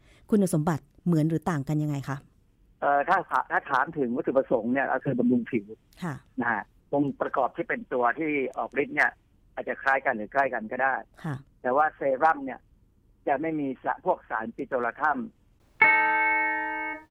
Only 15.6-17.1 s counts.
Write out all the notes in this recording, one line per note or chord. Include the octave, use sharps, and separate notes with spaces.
D#4 A4